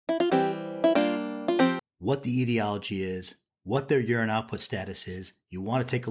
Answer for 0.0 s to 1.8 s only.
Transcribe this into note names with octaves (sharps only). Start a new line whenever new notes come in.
E4
F4
E3 G3 C4 G4
E4
G3 A#3 D4 F4
F4
F3 C4 G4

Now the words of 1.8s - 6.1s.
what the etiology is, what their urine output status is, you want to take a